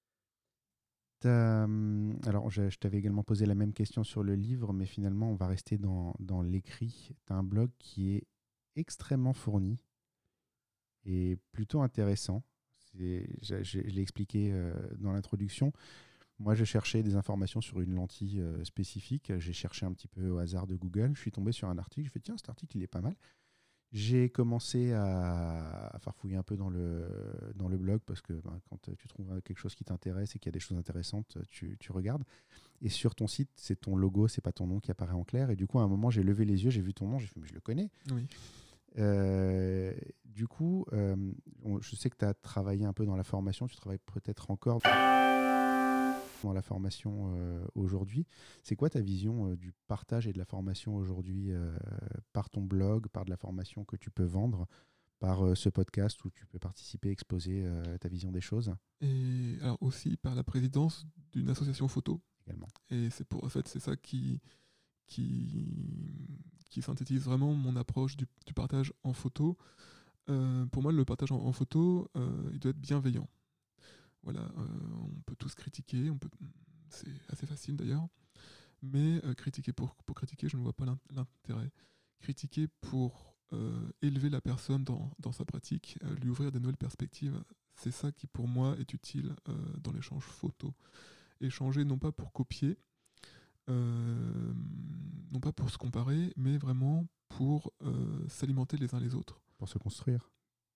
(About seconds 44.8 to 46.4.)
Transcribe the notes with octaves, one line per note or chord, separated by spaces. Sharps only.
C4 G4 D5 F#5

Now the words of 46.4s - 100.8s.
dans la formation euh, aujourd'hui. C'est quoi ta vision du partage et de la formation aujourd'hui par ton blog, par de la formation que tu peux vendre, par ce podcast où tu peux participer, exposer ta vision des choses? Et alors aussi par la présidence d'une association photo. également Et c'est pour en fait c'est ça qui qui qui synthétise vraiment mon approche du, du partage en photo. Euh, pour moi, le partage en, photo, euh, il doit être bienveillant. Voilà, euh, on peut tous critiquer, on peut, c'est assez facile d'ailleurs, mais critiquer pour, critiquer, je ne vois pas l'in- l'intérêt. Critiquer pour élever la personne dans, dans sa pratique, lui ouvrir des nouvelles perspectives, c'est ça qui pour moi est utile dans l'échange photo. Échanger non pas pour copier, non pas pour se comparer, mais vraiment pour s'alimenter les uns les autres pour se construire.